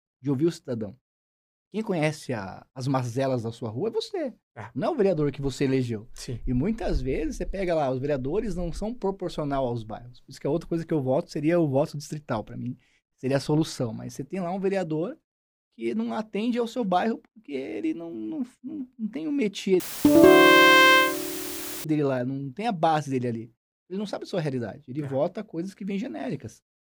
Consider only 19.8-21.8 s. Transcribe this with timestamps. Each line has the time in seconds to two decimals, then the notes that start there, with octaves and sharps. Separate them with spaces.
20.05 D4
20.15 E4
20.24 F#4 C5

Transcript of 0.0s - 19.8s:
de ouvir o cidadão. Quem conhece a- as mazelas da sua rua é você. É. Não é o vereador que você elegeu. Sim. E muitas vezes você pega lá, os vereadores não são proporcional aos bairros. Por isso que a outra coisa que eu voto seria o voto distrital, para mim. Seria a solução. Mas você tem lá um vereador que não atende ao seu bairro porque ele não, não, não, não tem o métier